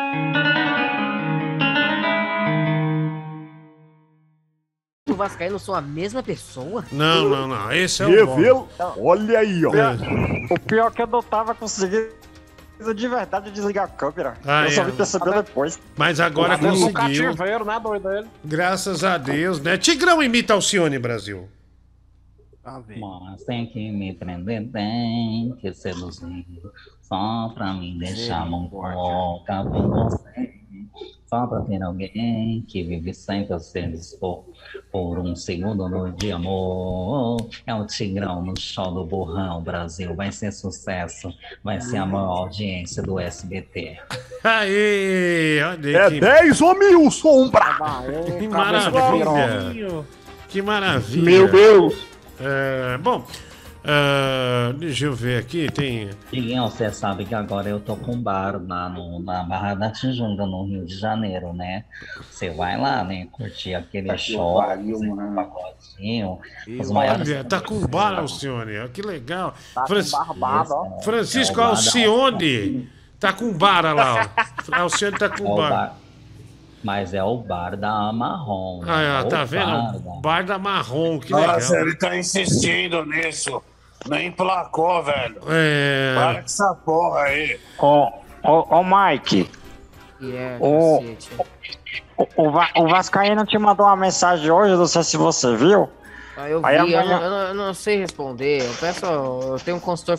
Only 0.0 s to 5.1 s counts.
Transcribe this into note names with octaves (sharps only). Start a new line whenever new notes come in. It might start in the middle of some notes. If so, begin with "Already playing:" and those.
Already playing: C#4
D#3
D#3 D4
D4
B3 D#4
D4
B3 C#4
G#3
D#3
D#3
G#3 C#4
D4
G#3
D#4
G#3 E4
G#3
D#3
D#3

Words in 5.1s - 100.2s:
e o Vascaíno são a mesma pessoa? Não, não, não. Esse é o Bob. Olha aí, ó. O pior é que eu não tava conseguindo de verdade desligar a câmera. Ah, eu só é. vim perceber depois. Mas agora Mas conseguiu. cativeiro, né, doido ele? Graças a Deus, né? Tigrão imita Alcione, Brasil. Mas tem que me prender, tem que seduzir. Só pra me deixar mão louca por você. Só pra ter alguém que vive sempre a se dispor. Por um segundo de amor. É o Tigrão no show do Burrão, Brasil. Vai ser sucesso. Vai ser a maior audiência do SBT. Aê, olha É que... 10 ou mil, sombra! Que maravilha! Que maravilha! Meu Deus! É, bom, é, deixa eu ver aqui, tem. Diguinho, você sabe que agora eu tô com um bar lá no, na Barra da Tijuca, no Rio de Janeiro, né? Você vai lá, né? Curtir aquele Tá show, um pagodinho. Olha, tá com bar, Alcione, ó, que legal. Tá com Franci- barbado, ó. Francisco É o bar da Alcione tá com bar, lá. ó. Alcione tá É com bar. bar. Mas é o bar da Marrom. né? Ah, É é, o tá bar vendo? da- Bar da Marrom, que legal. Nossa, ele tá insistindo nisso. Nem placou, velho. É. Para com essa porra aí. Ô, ô, ô Mike, É, o, o, o, o Vascaíno te mandou uma mensagem hoje, não sei se você viu. Ah, eu vi, Aí eu, amanhã- não, eu não- eu não sei responder. Eu peço, eu tenho um consultor